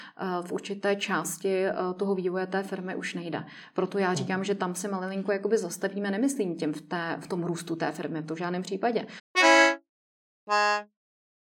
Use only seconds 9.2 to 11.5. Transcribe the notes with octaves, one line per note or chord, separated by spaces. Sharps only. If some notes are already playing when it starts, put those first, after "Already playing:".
F#4
C#4 E4
G#3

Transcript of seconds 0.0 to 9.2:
eh, v určité části eh, toho vývoje té firmy už nejde. Proto já říkám, že tam se malinko jakoby zastavíme, nemyslím tím v, té, v tom růstu té firmy, to v žádném případě.